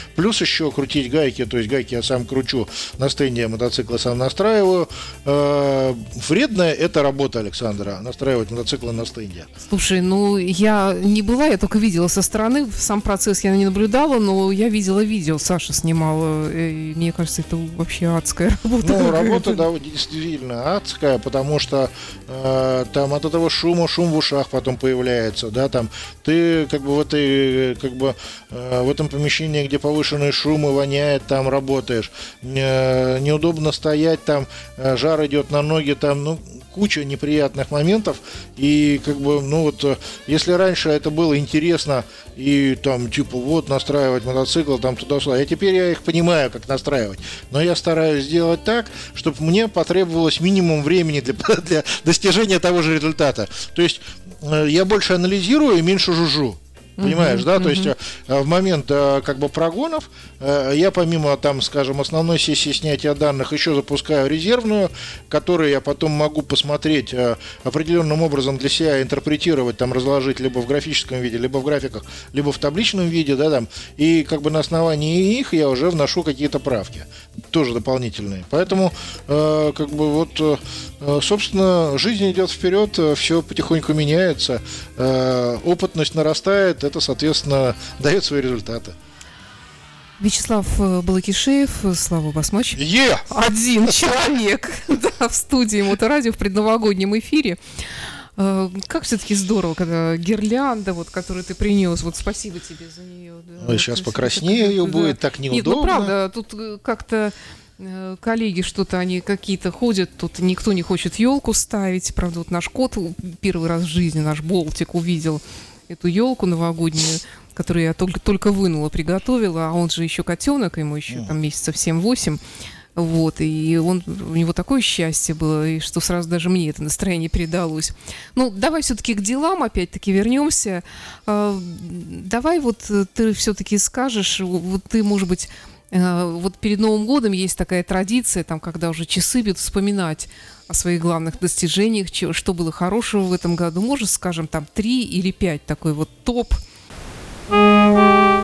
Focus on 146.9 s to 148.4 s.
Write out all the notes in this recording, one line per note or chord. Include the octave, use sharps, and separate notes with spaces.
G#3 G#4
G4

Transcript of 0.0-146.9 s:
Плюс еще крутить гайки, то есть гайки я сам кручу на стенде, мотоциклы сам настраиваю. Э, вредная это работа Александра, настраивать мотоциклы на стенде. Слушай, ну я не была, я только видела со стороны, сам процесс я не наблюдала, но я видела видео, Саша снимала, и мне кажется, это вообще адская работа. Ну, работа, да, действительно адская, потому что э, там от этого шума, шум в ушах потом появляется появляется, да, там ты как бы в этой, как бы э, в этом помещении, где повышенные шумы воняет, там работаешь, э, неудобно стоять, там э, жар идет на ноги, там, ну, куча неприятных моментов. И как бы, ну вот, если раньше это было интересно и там, типа, вот настраивать мотоцикл там туда-сюда, я теперь я их понимаю, как настраивать. Но я стараюсь сделать так, чтобы мне потребовалось минимум времени для, для достижения того же результата. То есть я больше анализирую и меньше жужжу. Понимаешь, да? То есть э, в момент э, как бы прогонов э, я помимо там, скажем, основной сессии снятия данных еще запускаю резервную, которую я потом могу посмотреть определенным образом для себя интерпретировать, там разложить либо в графическом виде, либо в графиках, либо в табличном виде, да, там. И как бы на основании их я уже вношу какие-то правки, тоже дополнительные. Поэтому как бы вот, собственно, жизнь идет вперед, все потихоньку меняется, опытность нарастает это, соответственно, дает свои результаты. Вячеслав э, Балакишеев, Слава Басмач. Yeah! Один человек да, в студии Моторадио в предновогоднем эфире. Э, как все-таки здорово, когда гирлянда, вот, которую ты принес, вот спасибо тебе за нее. Да. Ой, сейчас покраснею да. будет, так неудобно. Нет, ну правда, тут э, как-то коллеги что-то, они какие-то ходят, тут никто не хочет елку ставить. Правда, вот наш кот первый раз в жизни, наш Болтик увидел эту елку новогоднюю, которую я только, только вынула, приготовила, а он же еще котенок, ему еще там месяцев 7-8. Вот, и он, у него такое счастье было, и что сразу даже мне это настроение передалось. Ну, давай все-таки к делам опять-таки вернемся. А, давай вот ты все-таки скажешь, вот ты, может быть, Э, вот перед Новым годом есть такая традиция, там, когда уже часы будут вспоминать о своих главных достижениях, что было хорошего в этом году. Можешь, скажем, там три или пять такой вот топ